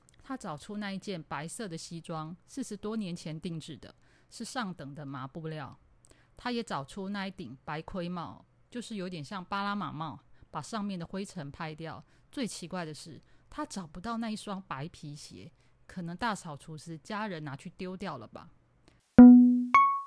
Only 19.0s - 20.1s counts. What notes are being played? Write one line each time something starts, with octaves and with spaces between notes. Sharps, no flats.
B3
C#6